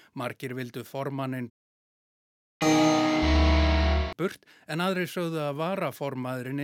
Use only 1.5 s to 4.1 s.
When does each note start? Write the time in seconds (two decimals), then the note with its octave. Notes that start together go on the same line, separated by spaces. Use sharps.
2.62 B2 D#3 G#4
3.22 D2 F#3 E4 F#4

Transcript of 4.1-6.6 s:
burt en aðri sögðu að varaformaðurinn